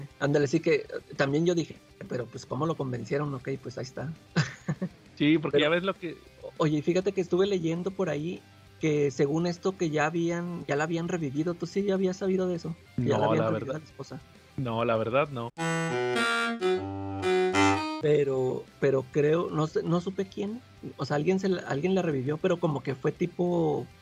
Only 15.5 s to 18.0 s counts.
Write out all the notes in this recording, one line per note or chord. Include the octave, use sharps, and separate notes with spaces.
E3
B2
A#3
F#3
G2
F#3
G2
D#4